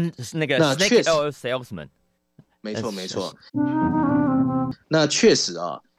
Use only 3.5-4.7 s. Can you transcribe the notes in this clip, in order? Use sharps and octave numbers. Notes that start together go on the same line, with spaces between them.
C3 D4
D#4
E2
D#4
C#4
C3 D4
C4
C3
C4